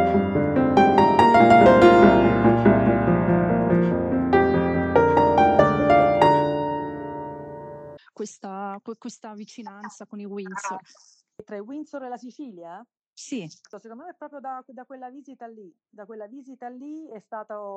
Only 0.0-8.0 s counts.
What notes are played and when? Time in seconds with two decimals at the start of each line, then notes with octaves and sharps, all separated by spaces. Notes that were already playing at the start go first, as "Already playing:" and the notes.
Already playing: F2 G3 F5
0.14 G2
0.35 D3
0.56 C4
0.77 G3 G5
0.98 G3 A#5
1.19 A#3 A#5
1.34 F5
1.40 A#2
1.50 F5
1.61 C2
1.66 C5
1.81 A#3 F4
2.02 C2
2.24 A#2
2.45 A#2
2.65 C2
2.86 A#2
3.07 F3
3.28 F3
3.49 A#3
3.70 F3
3.91 F2
4.12 C4
4.33 F2 G4
4.54 F2
4.75 F2
4.96 D3 A#4
5.17 D4 A#5
5.38 D2 G5
5.58 D3 D5
5.79 D4
5.90 F5
6.00 D4
6.22 D3 A#5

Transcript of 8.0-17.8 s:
questa questa vicinanza con i Windsor? Tra i Windsor e la Sicilia? Sì. Secondo me proprio da, da, quella visita lì, da quella visita lì è stata,